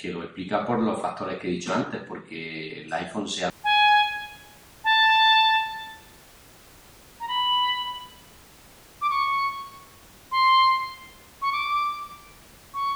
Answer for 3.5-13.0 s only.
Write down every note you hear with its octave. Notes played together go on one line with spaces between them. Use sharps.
G#5
A5
A#5
B5
D6
C#6
C6
C#6
D6
C#6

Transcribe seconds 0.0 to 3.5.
que lo explica por los factores que he dicho antes, porque el iPhone se ha